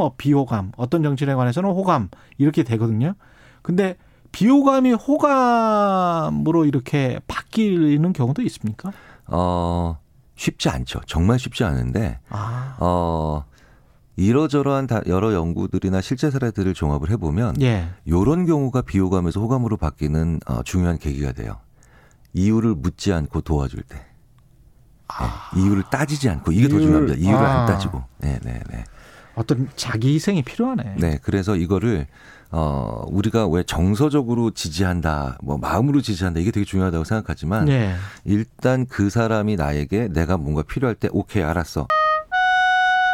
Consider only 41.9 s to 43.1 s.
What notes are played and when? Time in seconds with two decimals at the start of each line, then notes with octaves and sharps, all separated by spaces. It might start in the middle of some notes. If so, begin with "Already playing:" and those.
Already playing: D#5
42.33 F#5